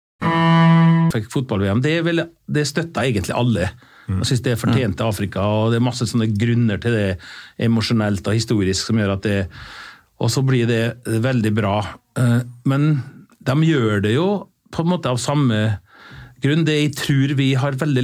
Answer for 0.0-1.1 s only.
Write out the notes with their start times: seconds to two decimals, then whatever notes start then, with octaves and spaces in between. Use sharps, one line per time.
0.21 E3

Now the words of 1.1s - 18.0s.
fikk fotball-VM. Det, det støtta egentlig alle. Mm. Jeg synes det fortjente Afrika, og det er masse sånne grunner til det emosjonelt og historisk som gjør at det Og så blir det veldig bra. Eh, men de gjør det jo på en måte av samme grunn. Det jeg tror vi har veldig